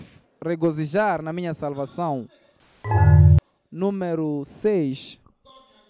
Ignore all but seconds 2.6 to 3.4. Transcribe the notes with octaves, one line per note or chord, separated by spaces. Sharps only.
G#2
F2
D3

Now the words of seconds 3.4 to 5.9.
Número 6.